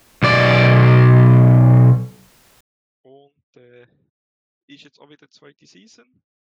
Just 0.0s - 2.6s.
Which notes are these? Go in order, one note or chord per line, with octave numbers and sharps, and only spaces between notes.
B1 D5